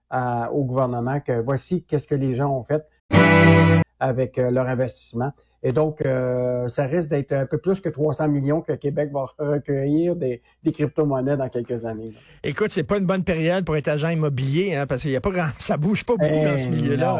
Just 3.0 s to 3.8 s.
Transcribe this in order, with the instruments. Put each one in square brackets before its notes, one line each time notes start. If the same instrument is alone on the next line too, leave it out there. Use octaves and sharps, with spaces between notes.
[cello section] G2 E3 B4